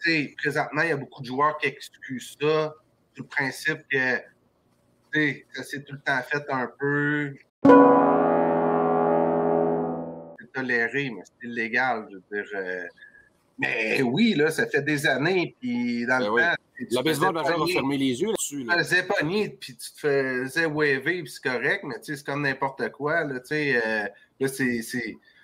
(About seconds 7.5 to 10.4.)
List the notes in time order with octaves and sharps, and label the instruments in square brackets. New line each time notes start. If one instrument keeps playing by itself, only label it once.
[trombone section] G#1 E2 [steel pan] C#4 B4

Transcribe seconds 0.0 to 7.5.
présentement, il y a beaucoup de joueurs qui excusent ça du principe que ça s'est tout le temps fait un peu,